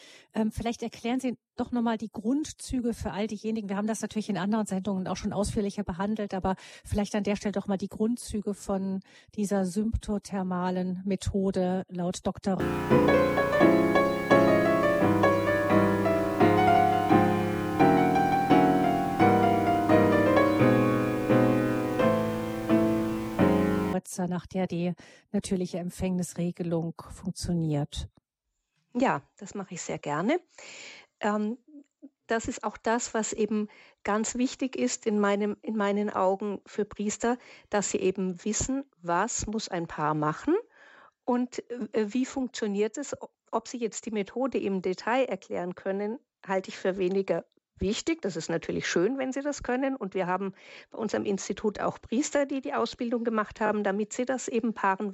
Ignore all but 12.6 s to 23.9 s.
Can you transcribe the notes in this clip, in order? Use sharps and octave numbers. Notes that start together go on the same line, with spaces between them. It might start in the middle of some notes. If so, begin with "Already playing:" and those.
Already playing: F2 D3 F3 G#3
F2 D3 F3 G#3 B4
C#5
C5
C#5
D5
A2 F3 G#3 C#4 E4 C#5
C#5
A2 F3 G#3 C#4 E4 C#5
D#5
E5
D5
G#2 E3 G3
C#5
D5
G#2 E3 G3 D#5
E5
G#2 F3 G#3 F5
F#5
F5
F#5
F5
G#2 F3 G#3 G5
D3 F#3 A#3 C#4 E4 G5
F#5
G5
G5
D3 F#3 A#3 C#4 E4 F#5
F5
G#2 E3 G3 A#3 D#4 F#5
F5
F5
G#2 E3 G3 A#3 D#4 D#5
D5
C5
C#5
B2 G#3 C4 D#4
B2 G#3 C4 D#4
A2 E3 A3 C5
A2 E3 A3
F#2 D#3 G#3 C4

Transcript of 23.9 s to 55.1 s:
Rötzer, nach der die natürliche Empfängnisregelung funktioniert. Ja, das mache ich sehr gerne. Ähm, das ist auch das, was eben ganz wichtig ist in, meinem, in meinen Augen für Priester, dass sie eben wissen, was muss ein Paar machen und äh, wie funktioniert es. Ob sie jetzt die Methode im Detail erklären können, halte ich für weniger wichtig. Das ist natürlich schön, wenn sie das können. Und wir haben bei unserem Institut auch Priester, die die Ausbildung gemacht haben, damit sie das eben Paaren